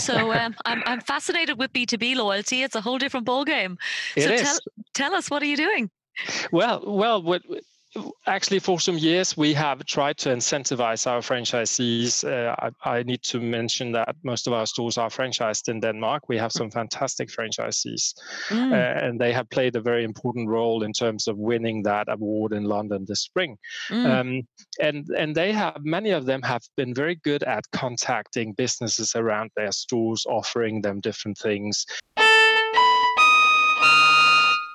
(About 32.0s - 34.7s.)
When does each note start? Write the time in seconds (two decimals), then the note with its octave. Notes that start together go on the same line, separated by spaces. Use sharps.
32.17 A4
32.75 B5
33.17 D#6
33.79 D#6 F6